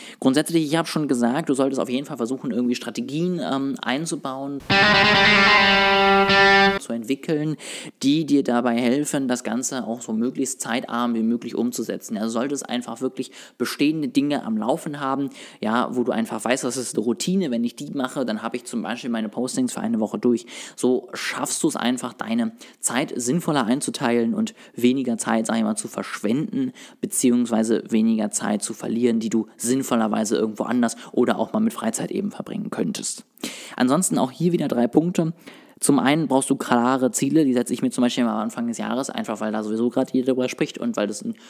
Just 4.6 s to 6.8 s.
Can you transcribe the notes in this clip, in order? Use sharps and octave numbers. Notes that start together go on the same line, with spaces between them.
G3
G#3
G3
G#3
G3
G#3
G3
G#3
G3
G3